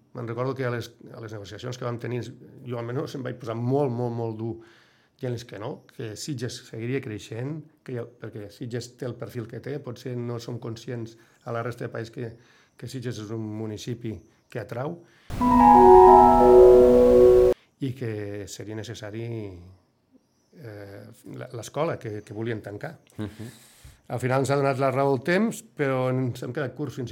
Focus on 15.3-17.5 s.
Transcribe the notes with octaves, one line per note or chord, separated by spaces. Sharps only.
B3 B5
A#5
G#5 B5
F#4 F#5 A#5
A#5
B3 E5 G#5
F#4 B4 D#5
C#5
B3 B4
C#5
B4
F#4 C#5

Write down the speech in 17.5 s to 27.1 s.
i que seria necessari eh, l'escola que, que volien tancar. Uh -huh. Al final ens ha donat la raó el temps, però ens hem quedat curts fins